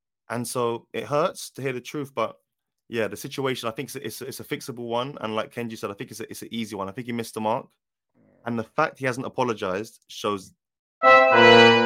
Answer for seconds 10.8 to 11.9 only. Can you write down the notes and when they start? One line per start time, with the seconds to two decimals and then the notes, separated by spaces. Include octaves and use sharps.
11.03 C4 E5
11.33 A#2 A#3 B4